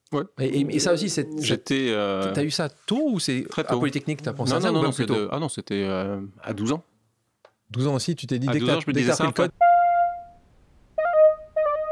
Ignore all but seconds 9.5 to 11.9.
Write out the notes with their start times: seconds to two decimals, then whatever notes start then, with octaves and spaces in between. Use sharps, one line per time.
9.61 F5
10.98 D#5
11.05 F5
11.13 D#5
11.56 D#5
11.66 D5
11.75 D#5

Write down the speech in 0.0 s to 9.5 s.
Ouais. Et, et- et ça aussi, c'est, J'étais. euh, t'as eu ça tôt ou c'est Très à tôt. Polytechnique, t'as pensé non, à ça non, ou non, plus tôt c'était- ah non, c'était euh, à 12 ans. 12 ans aussi, tu t'es dit, À dès que 12 t'as que pris le code,